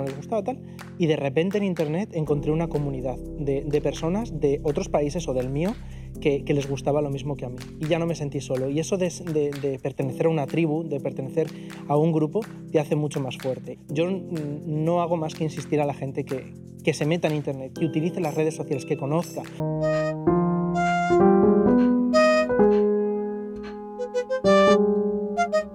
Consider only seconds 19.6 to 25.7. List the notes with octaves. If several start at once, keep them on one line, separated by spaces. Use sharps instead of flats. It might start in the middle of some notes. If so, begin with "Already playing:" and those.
Already playing: D#3 D#4
D#5
F3 F4
F5
F4
G3 G4
G#3 G#4
B3 B4
D#5
B4
G#3 G#4
B4
B4
C5
G3 G4 D5
G#3 G#4
F5
D#5